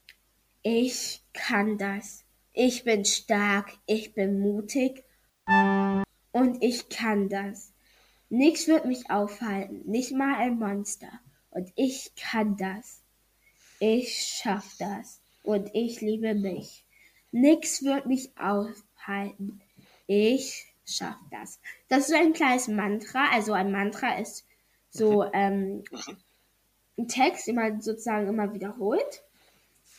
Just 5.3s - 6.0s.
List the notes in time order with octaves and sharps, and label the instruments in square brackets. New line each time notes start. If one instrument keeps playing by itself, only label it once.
[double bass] G3 [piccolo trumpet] A5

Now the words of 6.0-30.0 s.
und ich kann das. Nichts wird mich aufhalten, nicht mal ein Monster. Und ich kann das. Ich schaff das. Und ich liebe mich. Nichts wird mich aufhalten. Ich schaff das. Das ist so ein kleines Mantra. Also ein Mantra ist so mhm. ähm, ein Text, den man sozusagen immer wiederholt.